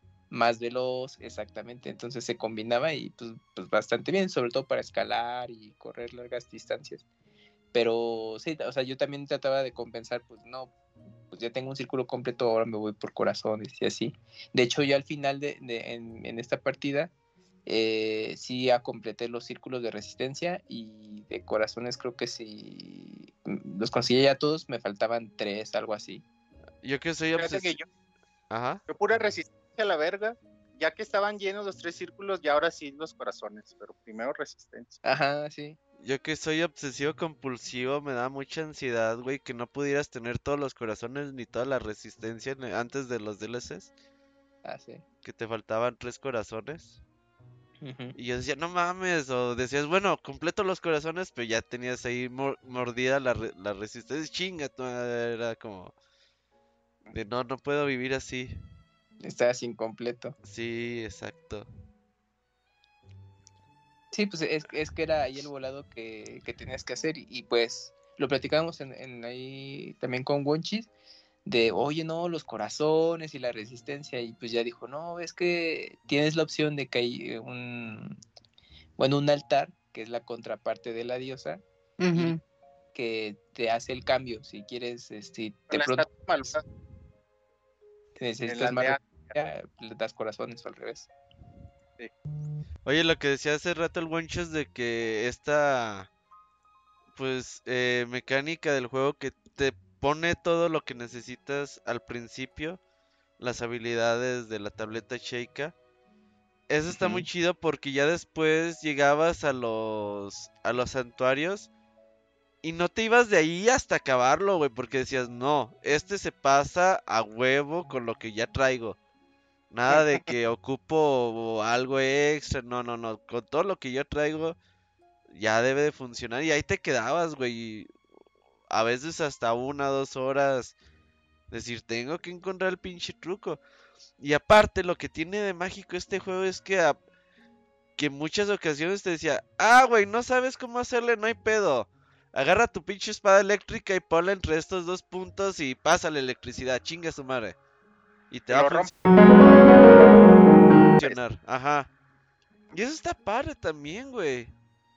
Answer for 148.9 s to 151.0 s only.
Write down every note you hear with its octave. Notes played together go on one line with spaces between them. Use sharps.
F#3
G#3
B3
C#4
C#4
B3
A#3
G#3
F#3
D#3
D#3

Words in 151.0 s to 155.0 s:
funcionar, ajá. Y eso está padre también, güey.